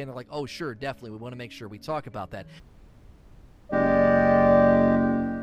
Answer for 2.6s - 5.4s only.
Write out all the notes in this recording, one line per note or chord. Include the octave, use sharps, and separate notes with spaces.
F#1 G#3 G4 D5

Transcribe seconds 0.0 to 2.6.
And they're like, oh, sure, definitely. We want to make sure we talk about that.